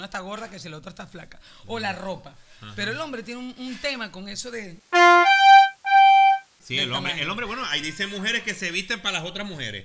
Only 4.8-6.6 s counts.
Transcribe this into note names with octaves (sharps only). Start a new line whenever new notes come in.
F4
G5
G5